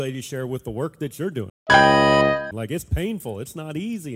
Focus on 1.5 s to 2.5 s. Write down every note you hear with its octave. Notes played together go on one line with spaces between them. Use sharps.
C#2 D#5 G5 B5 G6 G#6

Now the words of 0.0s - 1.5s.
ladies share with the work that you're doing.